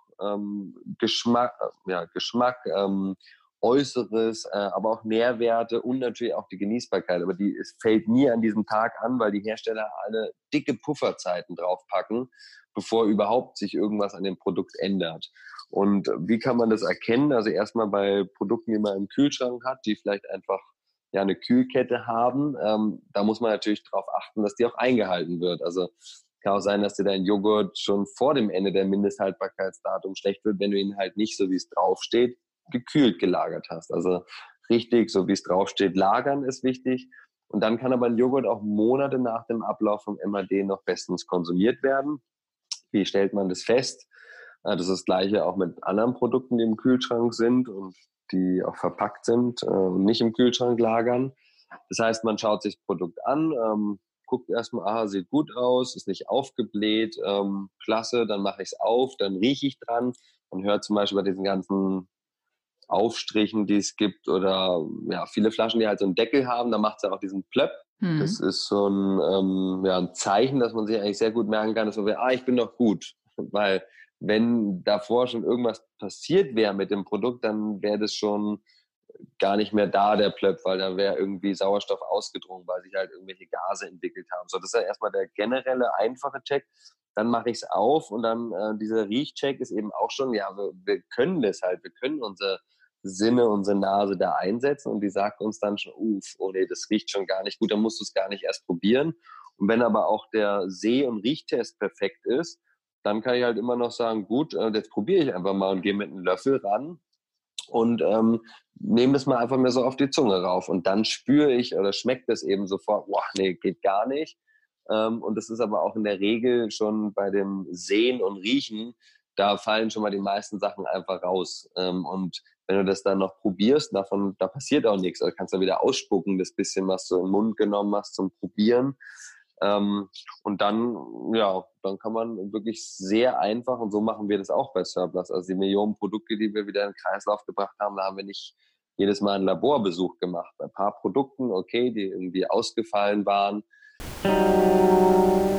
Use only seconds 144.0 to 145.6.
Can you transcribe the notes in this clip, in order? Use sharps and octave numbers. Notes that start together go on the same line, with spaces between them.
F#3 G3 D#4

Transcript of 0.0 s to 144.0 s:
ähm, Geschmack, äh, ja, Geschmack, ähm, Äußeres, äh, aber auch Nährwerte und natürlich auch die Genießbarkeit. Aber die es fällt nie an diesem Tag an, weil die Hersteller alle dicke Pufferzeiten draufpacken, bevor überhaupt sich irgendwas an dem Produkt ändert. Und wie kann man das erkennen? Also erstmal bei Produkten, die man im Kühlschrank hat, die vielleicht einfach ja eine Kühlkette haben, ähm, da muss man natürlich darauf achten, dass die auch eingehalten wird. Also kann auch sein, dass dir dein Joghurt schon vor dem Ende der Mindesthaltbarkeitsdatum schlecht wird, wenn du ihn halt nicht so wie es draufsteht gekühlt gelagert hast. Also richtig, so wie es draufsteht, lagern ist wichtig. Und dann kann aber ein Joghurt auch Monate nach dem Ablauf vom MAD noch bestens konsumiert werden. Wie stellt man das fest? Das ist das Gleiche auch mit anderen Produkten, die im Kühlschrank sind und die auch verpackt sind äh, und nicht im Kühlschrank lagern. Das heißt, man schaut sich das Produkt an, ähm, guckt erstmal, aha, sieht gut aus, ist nicht aufgebläht, ähm, klasse, dann mache ich es auf, dann rieche ich dran. Man hört zum Beispiel bei diesen ganzen Aufstrichen, die es gibt, oder ja, viele Flaschen, die halt so einen Deckel haben, da macht es ja auch diesen Plöpp. Mhm. Das ist so ein, ähm, ja, ein Zeichen, dass man sich eigentlich sehr gut merken kann, dass man, ah, ich bin noch gut. Weil wenn davor schon irgendwas passiert wäre mit dem Produkt, dann wäre das schon gar nicht mehr da, der Plöpp, weil da wäre irgendwie Sauerstoff ausgedrungen, weil sich halt irgendwelche Gase entwickelt haben. So, das ist ja erstmal der generelle, einfache Check. Dann mache ich es auf und dann äh, dieser Riechcheck ist eben auch schon, ja, wir, wir können das halt, wir können unsere Sinne, unsere Nase da einsetzen und die sagt uns dann schon, uff, oh nee, das riecht schon gar nicht gut, dann musst du es gar nicht erst probieren. Und wenn aber auch der Seh- und Riechtest perfekt ist, dann kann ich halt immer noch sagen, gut, äh, jetzt probiere ich einfach mal und gehe mit einem Löffel ran und ähm, nehme das mal einfach mehr so auf die Zunge rauf. Und dann spüre ich oder schmeckt es eben sofort, boah, nee, geht gar nicht. Ähm, und das ist aber auch in der Regel schon bei dem Sehen und Riechen da fallen schon mal die meisten Sachen einfach raus. Ähm, und wenn du das dann noch probierst, davon, da passiert auch nichts. Also kannst du wieder ausspucken, das bisschen, was du im Mund genommen hast zum Probieren. Ähm, und dann, ja, dann kann man wirklich sehr einfach, und so machen wir das auch bei Surplus. Also die Millionen Produkte, die wir wieder in den Kreislauf gebracht haben, da haben wir nicht jedes Mal einen Laborbesuch gemacht. Ein paar Produkten, okay, die irgendwie ausgefallen waren